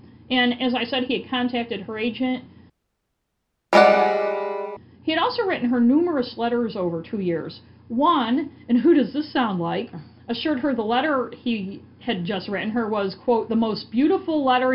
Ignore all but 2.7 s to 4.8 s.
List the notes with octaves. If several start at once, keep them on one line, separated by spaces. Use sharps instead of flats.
G3 G#3 A4 D5 F#5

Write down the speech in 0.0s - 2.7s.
And as I said, he had contacted her agent.